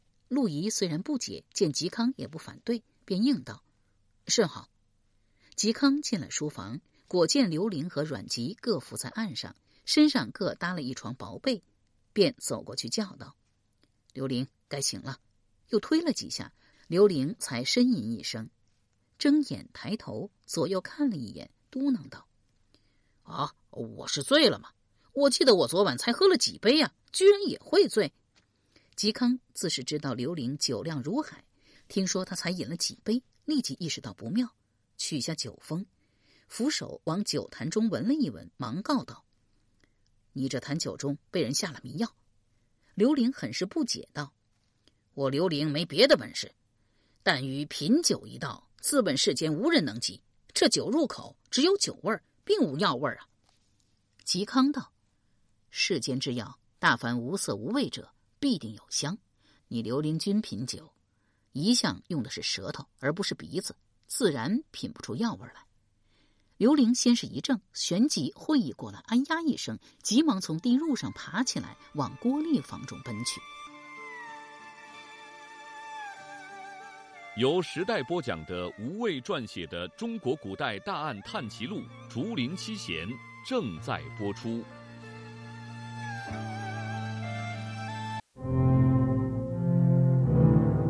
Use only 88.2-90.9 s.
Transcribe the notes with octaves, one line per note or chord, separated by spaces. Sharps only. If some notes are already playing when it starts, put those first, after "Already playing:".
F1 A#1 A2 C3 C4
A#2
C3 F3
D2 A2 C3 D#3 E3 B3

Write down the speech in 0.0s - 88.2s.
陆仪虽然不解，见嵇康也不反对，便应道：“甚好。”嵇康进了书房，果见刘玲和阮籍各伏在岸上，身上各搭了一床薄被，便走过去叫道：“刘玲，该醒了。”又推了几下，刘玲才呻吟一声。睁眼抬头，左右看了一眼，嘟囔道：“啊，我是醉了吗？我记得我昨晚才喝了几杯呀，居然也会醉。”嵇康自是知道刘玲酒量如海，听说他才饮了几杯，立即意识到不妙，取下酒封，扶手往酒坛中闻了一闻，忙告道：“你这坛酒中被人下了迷药。”刘玲很是不解道：“我刘玲没别的本事，但于品酒一道。”自问世间无人能及，这酒入口只有酒味，并无药味啊。嵇康道：“世间之药，大凡无色无味者，必定有香。你刘玲君品酒，一向用的是舌头，而不是鼻子，自然品不出药味来。”刘玲先是一怔，旋即会意过来，哎呀一声，急忙从地褥上爬起来，往郭丽房中奔去。由时代播讲的吴畏撰写的《中国古代大案探奇录·竹林七贤》正在播出。